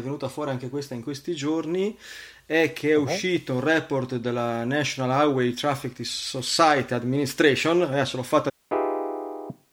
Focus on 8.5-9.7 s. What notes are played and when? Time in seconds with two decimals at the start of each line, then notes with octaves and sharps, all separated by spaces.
8.71 D#4 F4 G4 G#4 B4 E5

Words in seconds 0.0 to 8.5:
venuta fuori anche questa in questi giorni, è che è uscito un report della National Highway Traffic Society Administration, adesso l'ho fatta